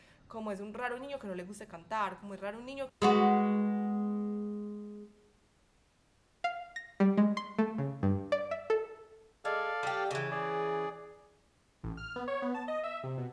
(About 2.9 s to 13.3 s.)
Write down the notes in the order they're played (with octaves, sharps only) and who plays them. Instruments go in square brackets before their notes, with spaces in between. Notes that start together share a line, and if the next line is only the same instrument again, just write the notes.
[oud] G#3 B3 F#4
[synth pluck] F5
A#6
G3
G#3
C6
A3
C#3
G2
D5
E5
A4
[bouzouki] G#3 [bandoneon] A4 D5 F5
[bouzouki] G3 G4
C#3 E3
[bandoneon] G#4 D5
[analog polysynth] A1
F6
B3
C#5
B3
A5
D#5
E5
C3
B2